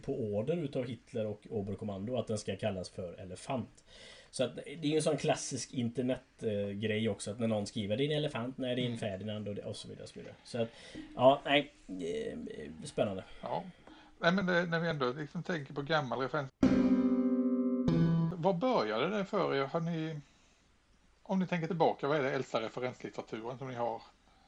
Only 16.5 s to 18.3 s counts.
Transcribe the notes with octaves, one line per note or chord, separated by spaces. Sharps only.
G3 B3 C4
E3